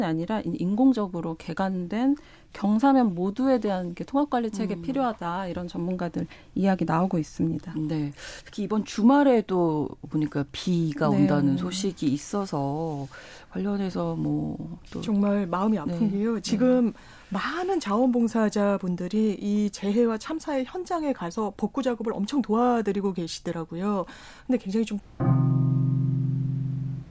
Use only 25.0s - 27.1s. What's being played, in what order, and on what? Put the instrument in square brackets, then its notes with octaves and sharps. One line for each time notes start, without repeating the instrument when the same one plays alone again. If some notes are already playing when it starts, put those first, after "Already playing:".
[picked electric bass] C3 D#3 F3